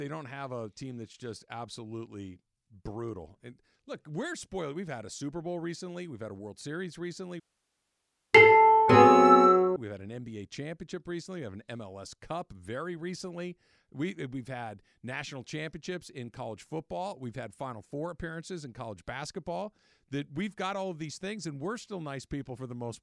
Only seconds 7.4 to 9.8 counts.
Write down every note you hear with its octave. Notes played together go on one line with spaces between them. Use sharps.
A4 C7
F#3 B3 C4 G#4 E6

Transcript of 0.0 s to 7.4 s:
They don't have a team that's just absolutely brutal. And look, we're spoiled. We've had a Super Bowl recently. We've had a World Series recently.